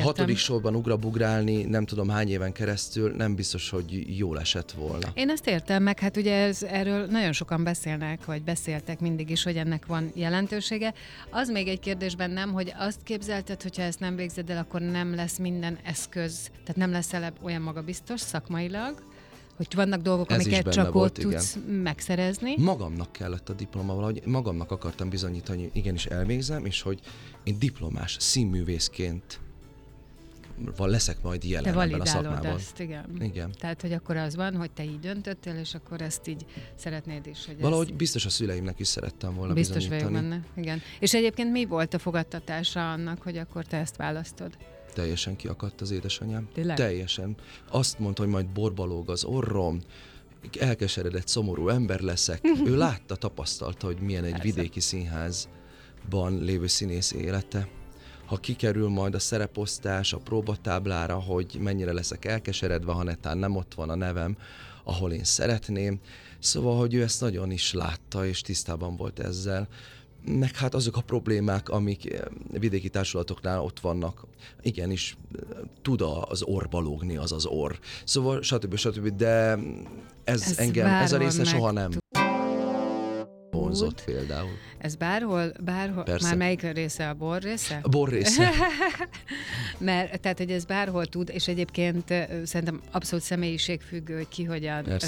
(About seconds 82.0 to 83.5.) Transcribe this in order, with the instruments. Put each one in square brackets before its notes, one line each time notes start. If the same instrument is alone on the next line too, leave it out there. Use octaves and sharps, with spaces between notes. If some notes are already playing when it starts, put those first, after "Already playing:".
[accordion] A2 [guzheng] G3 G4 C5 [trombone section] C4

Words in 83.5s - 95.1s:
vonzott például. Ez bárhol, bárhol, Persze. már melyik része a bor része? A bor része. Mert, tehát, hogy ez bárhol tud, és egyébként szerintem abszolút személyiségfüggő, hogy ki hogyan Persze.